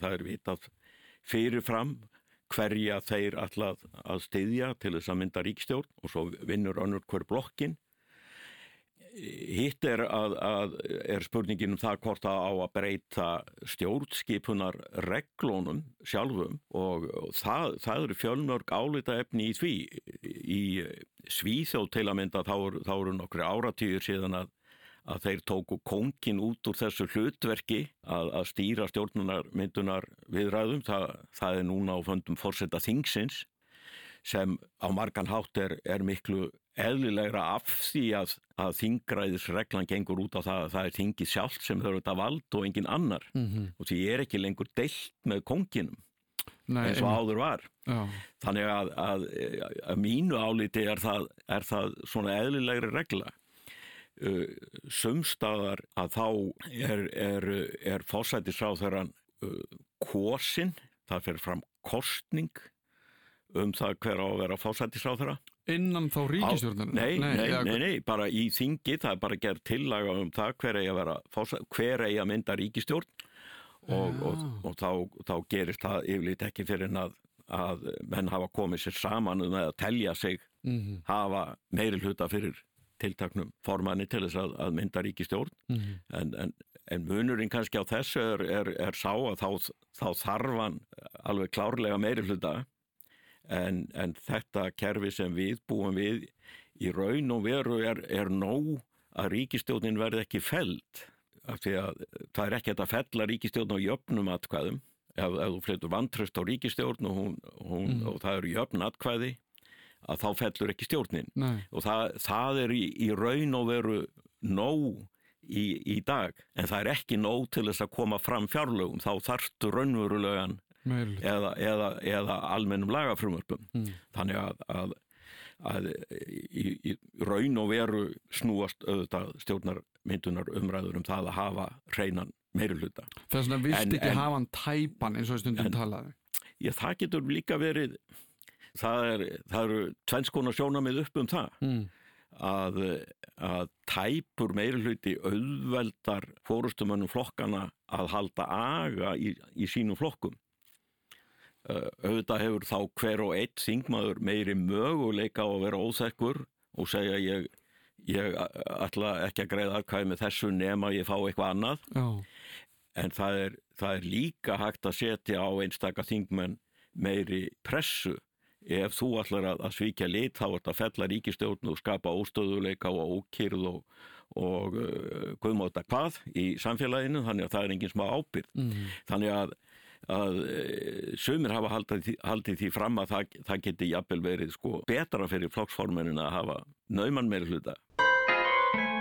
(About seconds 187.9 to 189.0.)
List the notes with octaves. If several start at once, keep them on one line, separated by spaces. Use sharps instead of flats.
C5 B5 G6
F4 G#4 D#5
B4 C#5 C6
A3 G#5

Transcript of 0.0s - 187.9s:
Það er vitað fyrirfram hverja þeir alltaf að styðja til þess að mynda ríkstjórn og svo vinnur önnur hver blokkin Hitt er, að, að er spurningin um það hvort það á að breyta stjórnskipunar reglónum sjálfum og, og það, það eru fjölmörg álita efni í því. Í Svíþjóð til að mynda þá, þá eru nokkru áratýr síðan að, að þeir tóku kongin út úr þessu hlutverki að, að stýra stjórnunarmyndunar viðræðum. Það, það er núna á föndum fórsetta þingsins sem á margan hátt er, er miklu eðlilegra af því að, að þingræðisreglan gengur út á það að það er þingið sjálft sem þau eru þetta vald og engin annar mm -hmm. og því er ekki lengur deilt með konginum Nei, eins og áður var já. þannig að, að, að mínu áliti er það, er það svona eðlilegri regla uh, sumstaðar að þá er, er, er fósætisráþöran uh, kosin, það fer fram kostning um það hver á að vera fósætisráþöra Innan þá ríkistjórnarinn? Nei, nei, nei, nei, nei, bara í þingi, það er bara gerð tillaga um það hver eigi að, vera, hver eigi að mynda ríkistjórn og, og, og þá, þá gerist það yfirleitt ekki fyrir en að, að menn hafa komið sér saman um að telja sig, mm -hmm. hafa meiri hluta fyrir tiltaknum formanni til þess að, að mynda ríkistjórn mm -hmm. en, en, en munurinn kannski á þessu er, er, er sá að þá, þá þarfan alveg klárlega meiri hluta en, en þetta kerfi sem við búum við í raun og veru er, er nóg að ríkistjónin verði ekki feld af því að það er ekki að fella ríkistjórn á jöfnum atkvæðum. Ef, ef þú flyttur vantröst á ríkistjórn og, hún, hún, mm. og það eru jöfn atkvæði að þá fellur ekki stjórnin. Nei. og það, það er í, í raun og veru nóg í, í dag. En það er ekki nóg til þess að koma fram fjárlögum. Þá þarftu raunverulegan eða, eða, eða almennum lagafrumörpum mm. þannig að, að, að í, í raun og veru snúast auðvitað stjórnarmyndunar umræður um það að hafa hreinan meiruluta. Þess vegna vilt ekki en, hafa hann tæpan eins og stundum talaði? Já, það getur líka verið það, er, það eru tvennskona sjónamið upp um það mm. að, að tæpur meiruluti auðveldar fórustumönnum flokkana að halda aga í, í sínum flokkum auðvitað hefur þá hver og eitt þingmaður meiri möguleika á að vera óþekkur og segja ég, ég ætla ekki að greiða aðkvæði með þessu nema ég fá eitthvað annað Já. en það er, það er líka hægt að setja á einstakar þingmenn meiri pressu ef þú ætlar að, að svíkja lit þá er þetta að fella ríkistjórn og skapa óstöðuleika og ókýrð og, og uh, guðmáta hvað í samfélaginu þannig að það er enginn smá ábyrg mm. þannig að að e, sömur hafa haldið, haldið því fram að það, það geti jafnvel verið sko betra fyrir flokksformenin að hafa nauman meira hluta